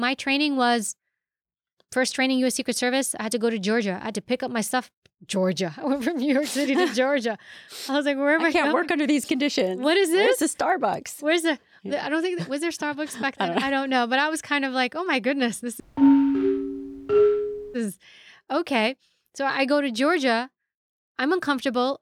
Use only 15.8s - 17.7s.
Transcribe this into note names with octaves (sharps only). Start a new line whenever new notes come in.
C#4
G4
G#4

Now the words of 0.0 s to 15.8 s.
My training was first training US Secret Service. I had to go to Georgia. I had to pick up my stuff. Georgia. I went from New York City to Georgia. I was like, where am I? I can't going? work under these conditions. What is this? Where's the Starbucks? Where's the, the I don't think was there Starbucks back then. I don't, I don't know, but I was kind of like, oh my goodness, this